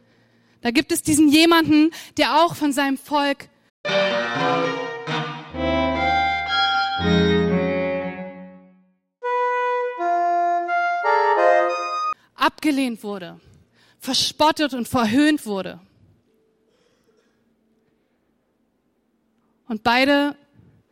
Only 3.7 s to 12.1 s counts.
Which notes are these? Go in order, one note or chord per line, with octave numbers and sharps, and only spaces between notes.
F#3 A#3 D5
A#2 A#3
C3 E3
A#4
D3 D#3 A#3
D#2 C4 E4
F5 G5
G5 F6 G#6
F2 G#3 D#4 A#6
F#3 C#4
B4
F4
F5
G#4 A4 D5 A#5
F4 C5 D#5
D#6